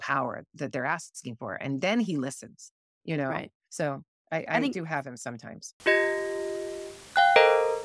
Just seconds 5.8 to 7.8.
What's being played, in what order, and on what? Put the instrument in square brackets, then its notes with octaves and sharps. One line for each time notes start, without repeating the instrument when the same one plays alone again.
[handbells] F4 G4 D#5 A#6
F5 G5 F#6
A4 A#4 C5 D#5 A#5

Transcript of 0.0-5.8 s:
power that they're asking for. And then he listens, you know? Right. So I, I, I do have him sometimes.